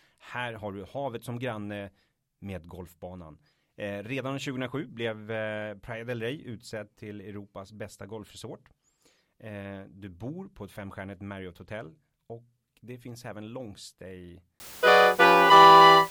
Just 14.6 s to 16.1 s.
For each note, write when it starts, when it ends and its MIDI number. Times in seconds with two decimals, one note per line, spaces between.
14.84 15.09 54
14.84 15.09 66
14.84 15.09 68
14.84 15.09 71
14.84 15.09 74
14.84 15.09 75
15.20 15.46 53
15.20 15.46 61
15.20 15.46 67
15.20 15.46 71
15.50 15.99 52
15.50 15.99 67
15.50 15.99 74
15.50 15.99 83